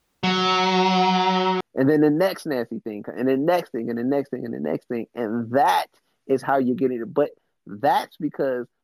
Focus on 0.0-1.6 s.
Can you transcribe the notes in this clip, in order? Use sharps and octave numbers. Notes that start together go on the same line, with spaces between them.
F#3